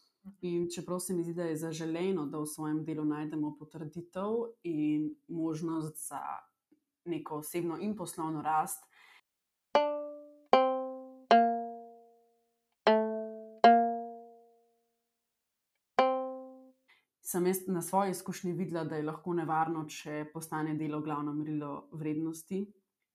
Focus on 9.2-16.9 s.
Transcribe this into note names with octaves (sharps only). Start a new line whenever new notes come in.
D4
C4
A#3
A3
A#3
C4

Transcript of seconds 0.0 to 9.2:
In čeprav se mi zdi, da je zaželeno, da v svojem delu najdemo potrditev in možnost za neko osebno in poslovno rast,